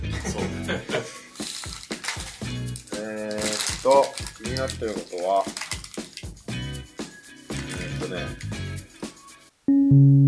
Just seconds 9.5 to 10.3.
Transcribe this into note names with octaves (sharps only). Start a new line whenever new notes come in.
C#4
C#3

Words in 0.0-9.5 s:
そうね。えーっと気になってることはえーっとね